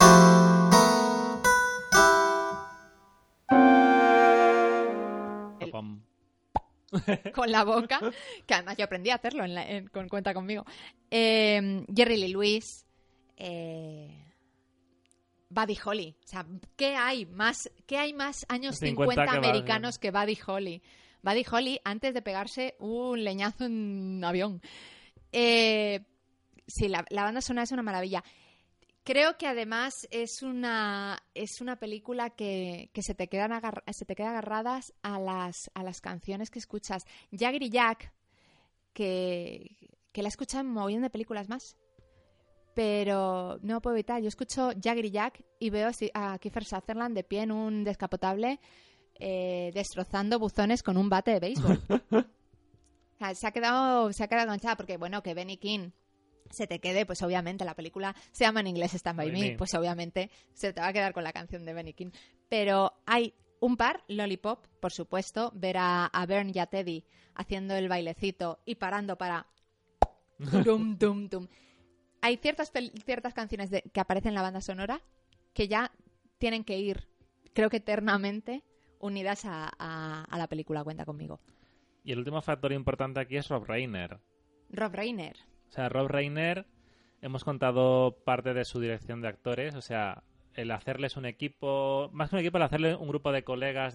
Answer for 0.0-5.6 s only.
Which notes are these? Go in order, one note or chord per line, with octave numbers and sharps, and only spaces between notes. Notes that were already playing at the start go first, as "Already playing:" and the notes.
F3 A3 E4 F#4 G4 A4
A3 B3 A#4
B4
E4 G4 F#5
A#3 C4 C#4 F4 F#5 G5
G#3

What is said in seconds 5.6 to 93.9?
el con la boca, que además yo aprendí a hacerlo en la- en- con Cuenta conmigo. Eh, Jerry Lee Lewis, eh, Buddy Holly. O sea, ¿qué hay más, qué hay más años 50 50, que Buddy- americanos que Buddy Holly? Buddy Holly antes de pegarse un leñazo en un avión. Eh, sí, la, la banda sonora es una maravilla. Creo que además es una, es una película que, que se, te quedan agar- se te queda agarradas a las, a las canciones que escuchas. Jagger y Jack, que, que la en un montón de películas más. Pero no puedo evitar. Yo escucho Jagger Jack y veo a Kiefer Sutherland de pie en un descapotable eh, destrozando buzones con un bate de béisbol. O sea, se ha quedado, se ha quedado enganchada porque, bueno, que Benny King se te quede, pues obviamente la película se llama en inglés Stand By By Me, Me. pues obviamente se te va a quedar con la canción de Benny King. Pero hay un par, Lollipop, por supuesto, ver a, a Bern y a Teddy haciendo el bailecito y parando para... Dum, dum, dum. Hay ciertas, ciertas canciones de- que aparecen en la banda sonora que ya tienen que ir, creo que eternamente, unidas a, a- a la película Cuenta conmigo. Y el último factor importante aquí es Rob Reiner. Rob Reiner. O sea, Rob Reiner, hemos contado parte de su dirección de actores, o sea, el hacerles un equipo, más que un equipo, el hacerle un grupo de colegas,